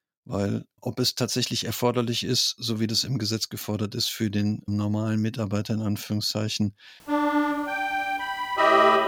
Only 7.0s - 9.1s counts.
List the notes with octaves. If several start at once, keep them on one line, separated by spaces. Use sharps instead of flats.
D4
G5
B5
A2 G4 D#5 E5 B5